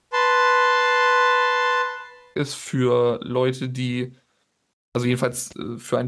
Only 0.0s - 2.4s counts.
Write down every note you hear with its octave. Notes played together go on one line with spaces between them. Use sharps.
B4 A5 C6